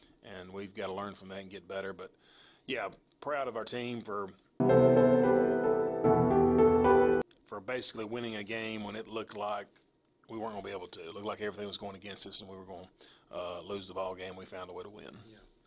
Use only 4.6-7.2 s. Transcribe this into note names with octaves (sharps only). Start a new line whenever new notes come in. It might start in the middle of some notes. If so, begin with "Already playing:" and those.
Already playing: C3 E3 G3 B3
A4 C5
A4 C5
G4 B4
A4
E2 B2 B3 E4 A4
G4
A4
G4 B4